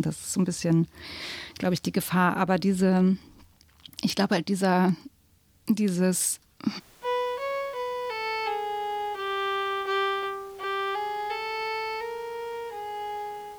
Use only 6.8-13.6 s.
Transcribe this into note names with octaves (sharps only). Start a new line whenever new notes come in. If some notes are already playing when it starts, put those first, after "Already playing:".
B4
C#5
B4
A4
G#4
G4
G4
G4
G#4
A4
A#4
G#4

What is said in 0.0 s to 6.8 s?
Das ist so ein bisschen, glaube ich, die Gefahr. Aber diese, ich glaube halt dieser, dieses,